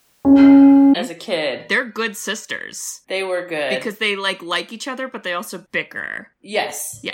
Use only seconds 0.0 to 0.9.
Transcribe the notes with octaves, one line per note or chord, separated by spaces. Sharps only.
C#4